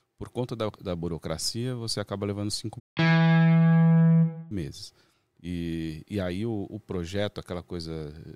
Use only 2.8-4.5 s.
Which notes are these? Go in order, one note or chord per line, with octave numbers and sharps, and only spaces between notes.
E3